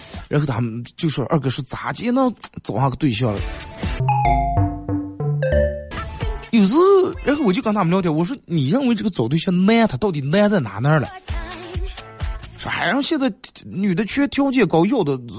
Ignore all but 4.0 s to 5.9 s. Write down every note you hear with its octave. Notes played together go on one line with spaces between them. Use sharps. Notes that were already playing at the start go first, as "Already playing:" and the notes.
Already playing: C3
G#5
G#1 F5
G2
G2
D3
C5
D2 D5